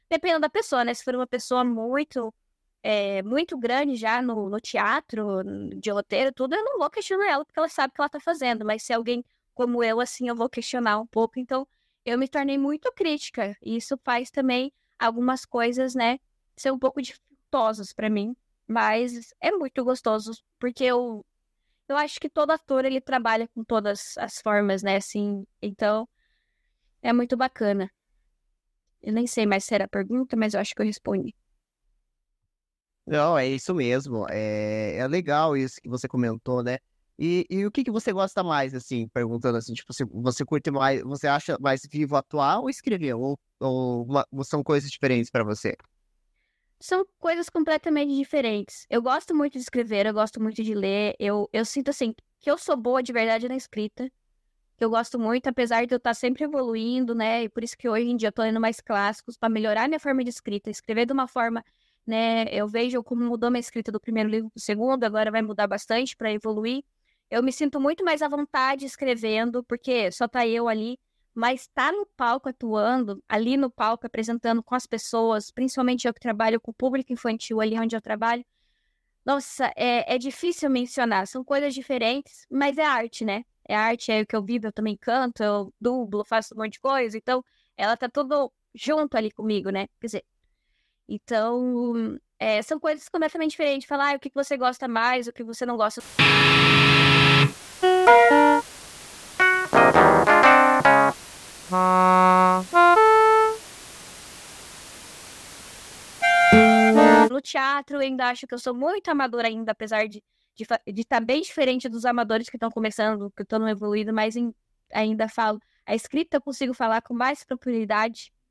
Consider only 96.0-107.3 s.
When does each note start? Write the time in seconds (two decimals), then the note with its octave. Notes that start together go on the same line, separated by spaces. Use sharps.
96.20 C#3 E3
97.83 F#4
98.07 A#4 F5
98.30 D4
99.40 F#4 F#5
99.73 A#1 C3 A#3 D#5
99.94 E2 D#3 F#3 G3
100.27 G#3 D4 F4
100.43 C4 D4 D5 D#5 F#5 A5
100.85 C#3 G#3 C#4
101.71 F#3
102.75 F4
102.96 A4
106.23 F5 G5
106.52 A3
106.95 A#3 D4 D#4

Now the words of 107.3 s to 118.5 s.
No teatro, eu ainda acho que eu sou muito amadora ainda, apesar de estar de, de tá bem diferente dos amadores que estão começando, que estão evoluindo, mas em, ainda falo. A escrita eu consigo falar com mais tranquilidade,